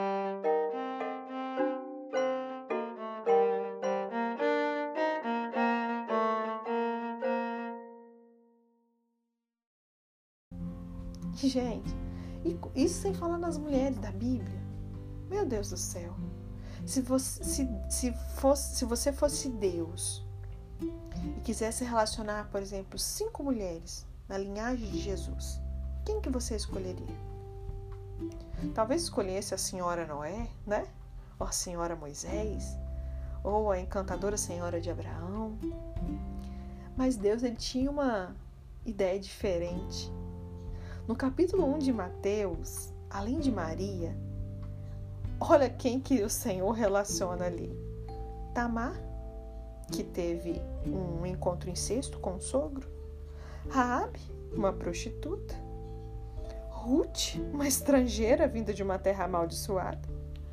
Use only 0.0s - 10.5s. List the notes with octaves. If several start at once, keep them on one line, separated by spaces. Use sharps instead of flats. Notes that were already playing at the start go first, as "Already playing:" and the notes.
Already playing: G3
D#4 A#4 D#5 G5
C4
A4 D#5 F#5
C4
D4 F#4 C5
C4 A4 C5 F#5 C6
A#3 F#4 A4 D#5
A3
G3 A#4 D#5 G5 C6
G3 C5 F#5 C6
A#3
D4 A#4 D5 A5
D#4 F#4 C5 F#5 A#5
A#3
A#3 C5 D#5 G5
A3 F#4 A#4 D5 A5 C6
A#3 A#4 F#5 A#5
A#3 C5 F#5 A#5